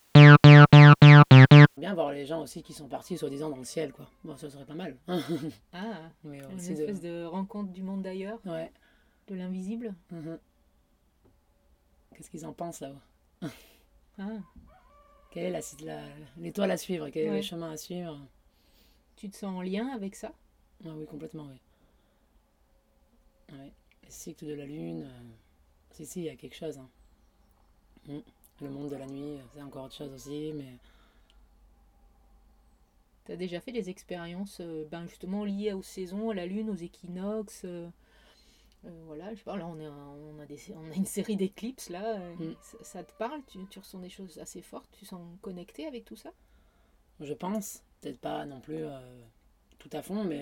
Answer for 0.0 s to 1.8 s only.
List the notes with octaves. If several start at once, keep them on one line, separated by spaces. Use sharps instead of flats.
D3
D3
D3
D3
C3
D3